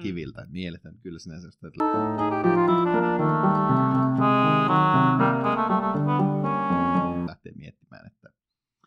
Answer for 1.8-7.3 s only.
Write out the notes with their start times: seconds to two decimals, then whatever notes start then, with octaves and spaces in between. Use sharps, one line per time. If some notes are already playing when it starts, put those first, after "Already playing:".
Already playing: D#4 A4
1.94 A2
2.18 D#4 G#4
2.31 G4
2.43 F3 G4
2.56 F4
2.68 F3 E4
2.85 D4
2.94 A#3
3.01 D4
3.19 D#3 A3
3.43 G3
3.69 C3
3.93 C3
4.18 C3 G#3
4.43 D#3
4.68 D#3 F#3
4.94 C3
5.19 G3 A#3
5.44 G#3 A#3
5.57 A3
5.69 G3 A3
5.81 A3
5.94 D3
6.07 B3
6.19 G3
6.44 A#3 C#4
6.70 F2
6.95 F2